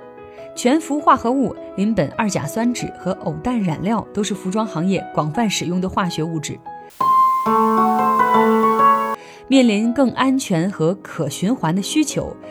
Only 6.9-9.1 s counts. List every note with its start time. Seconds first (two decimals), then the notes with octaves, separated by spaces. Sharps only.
7.00 C6
7.46 A3
7.77 F#4
7.99 C5
8.19 B4
8.34 A3
8.63 C#6
8.79 C#5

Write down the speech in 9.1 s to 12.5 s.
面临更安全和可循环的需求，